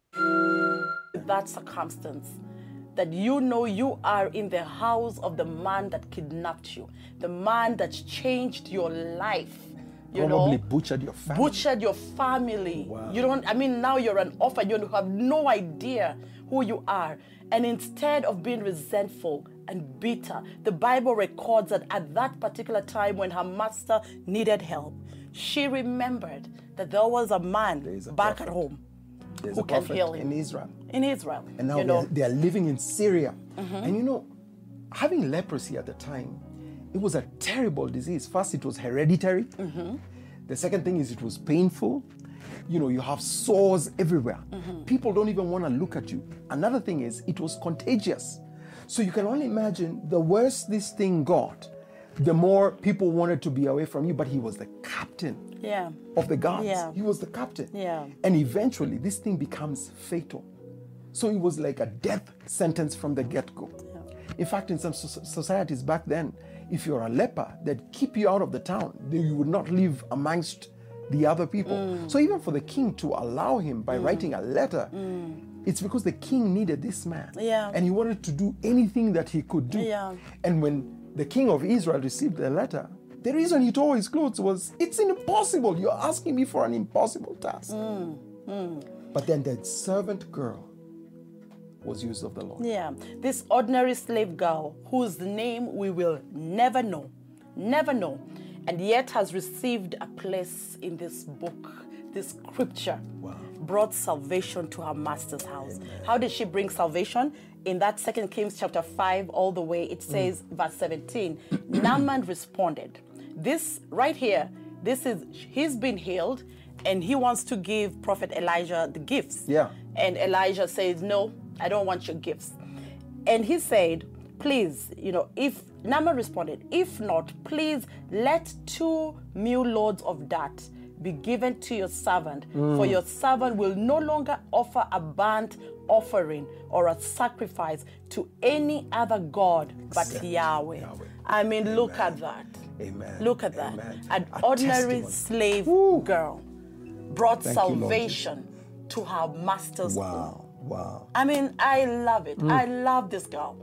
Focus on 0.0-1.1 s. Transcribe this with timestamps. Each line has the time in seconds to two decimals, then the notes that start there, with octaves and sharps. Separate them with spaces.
0.15 E3 F#3 E4 F6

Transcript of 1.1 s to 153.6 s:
with that circumstance, that you know you are in the house of the man that kidnapped you, the man that changed your life. You Probably know, butchered your family. butchered your family. Wow. You don't, I mean, now you're an orphan, you have no idea who you are. And instead of being resentful and bitter, the Bible records that at that particular time when her master needed help, she remembered that there was a man a back prophet. at home There's who a can heal him in Israel. in Israel. And now you know, they, are, they are living in Syria. Mm-hmm. And you know, having leprosy at the time, it was a terrible disease. First, it was hereditary. Mm-hmm. The second thing is it was painful. You know, you have sores everywhere. Mm-hmm. People don't even want to look at you. Another thing is it was contagious. So you can only imagine the worse this thing got, the more people wanted to be away from you. But he was the captain yeah. of the guards. Yeah. He was the captain. Yeah. And eventually, this thing becomes fatal. So it was like a death sentence from the get go. In fact, in some so- societies back then, if you're a leper, they'd keep you out of the town. They- You would not live amongst the other people. Mm. So even for the king to allow him by writing a letter, it's because the king needed this man. Yeah. And he wanted to do anything that he could do. Yeah. And when the king of Israel received the letter, the reason he tore his clothes was, It's impossible. You're asking me for an impossible task. Mm, But then the servant girl was used of the Lord. Yeah, this ordinary slave girl whose name we will never know, never know, and yet has received a place in this book, this scripture, Wow. brought salvation to her master's house. How did she bring salvation? In that Second Kings chapter 5, all the way, it says, verse 17, Naaman responded. This right here, this is, he's been healed and he wants to give Prophet Elijah the gifts. Yeah. And Elijah says, No, I don't want your gifts. And he said, Please, you know, if Naaman responded, if not, please let two mule loads of that be given to your servant, for mm. your servant will no longer offer a burnt offering or a sacrifice to any other God but Yahweh. Yahweh. I mean, look at that. Amen. Look at that. Amen. An A ordinary testimony. slave Woo. girl brought Thank you, salvation to her master's home. Wow. Wow. I mean, I love it. I love this girl.